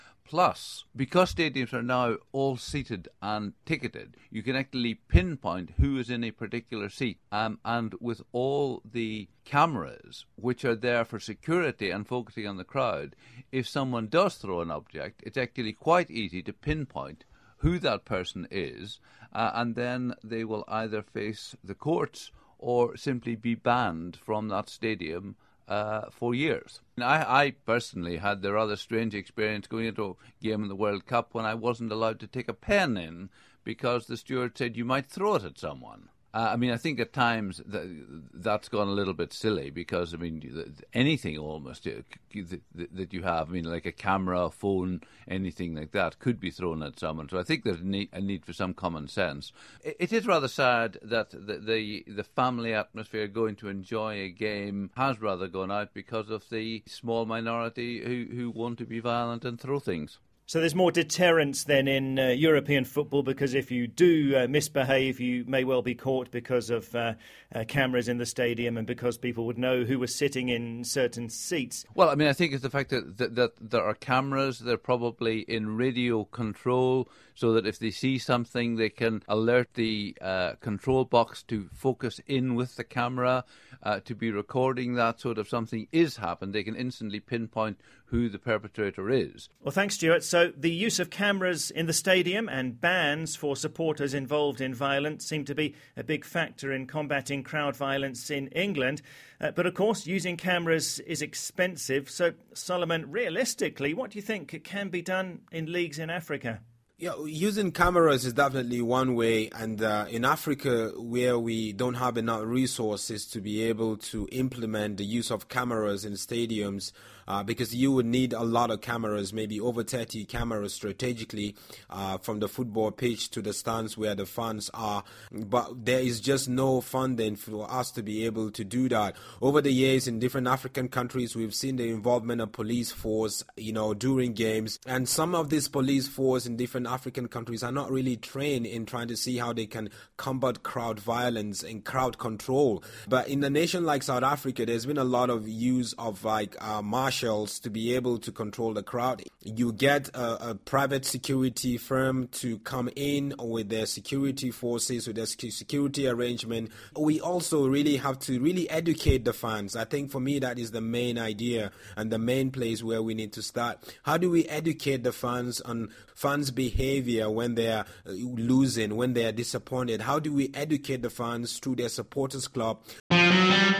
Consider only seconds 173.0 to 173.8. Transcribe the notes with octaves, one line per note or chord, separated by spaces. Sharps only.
F3
F#3
G3